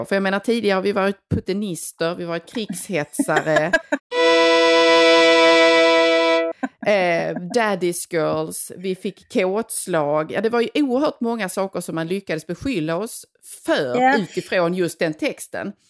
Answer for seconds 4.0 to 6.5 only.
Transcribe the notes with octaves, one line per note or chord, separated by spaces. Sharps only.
E4 B4